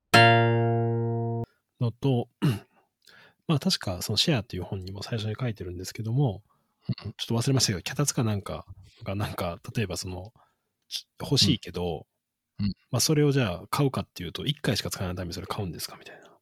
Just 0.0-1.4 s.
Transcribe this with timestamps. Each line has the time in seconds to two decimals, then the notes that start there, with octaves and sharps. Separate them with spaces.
0.14 A#2 F5